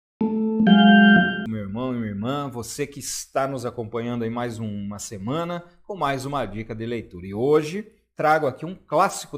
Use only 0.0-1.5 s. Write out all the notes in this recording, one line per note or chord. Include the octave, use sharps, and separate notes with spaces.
A3
F#3 G#3 F5 G6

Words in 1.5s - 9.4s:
meu irmão e minha irmã, você que está nos acompanhando em mais uma semana com mais uma dica de leitura. E hoje trago aqui um clássico